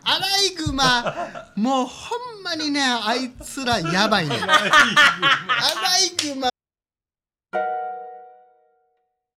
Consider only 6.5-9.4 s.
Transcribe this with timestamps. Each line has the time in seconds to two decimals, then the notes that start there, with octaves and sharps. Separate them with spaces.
7.53 A#4 B4 D#5 F#5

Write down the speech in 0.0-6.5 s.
アライグマ。もうほんまにねあいつらやばいねん。アライグマ。